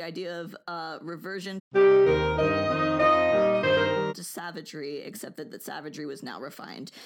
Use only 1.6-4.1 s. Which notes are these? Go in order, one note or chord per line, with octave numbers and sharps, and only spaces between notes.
C3 G3 D#4 G4
D#2 D#3 C4 D#4 A#4
G2 D#3 C4 D#4 D#5
F2 D#3 C4 D#4
F2 F3 D#4 D#5
A#2 G3 D#4
D#5
G2 D#3 C4 D#4 C5
A#4
D#3 G3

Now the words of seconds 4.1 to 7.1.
to savagery, except that the savagery was now refined.